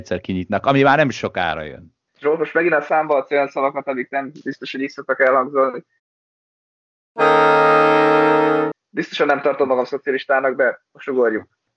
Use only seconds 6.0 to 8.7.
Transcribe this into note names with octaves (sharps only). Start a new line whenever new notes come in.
D#3 A#3 C#4 D#4 A4 D#5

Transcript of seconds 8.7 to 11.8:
Biztosan nem tartom magam szocialistának, de most ugorjuk.